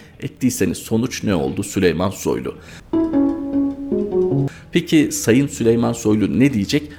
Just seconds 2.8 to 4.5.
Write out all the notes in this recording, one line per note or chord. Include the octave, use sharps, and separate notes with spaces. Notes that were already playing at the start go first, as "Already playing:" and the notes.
E4
C#4
C#4
G#3
F#3
C#3